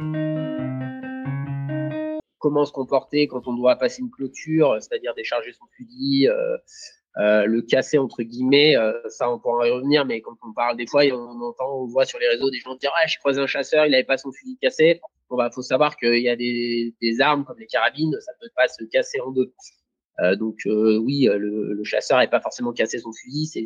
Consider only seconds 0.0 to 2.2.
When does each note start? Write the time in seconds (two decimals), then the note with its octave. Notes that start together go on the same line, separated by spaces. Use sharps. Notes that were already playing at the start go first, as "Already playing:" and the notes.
Already playing: D#3
0.14 D#4
0.36 C4
0.58 C3
0.81 C4
1.03 C4
1.25 C#3
1.47 C#3
1.69 D#4
1.91 D#4